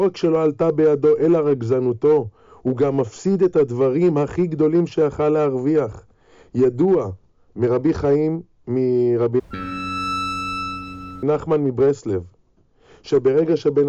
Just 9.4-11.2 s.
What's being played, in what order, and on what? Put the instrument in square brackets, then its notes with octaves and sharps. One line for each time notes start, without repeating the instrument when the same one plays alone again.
[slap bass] F#2 [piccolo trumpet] E6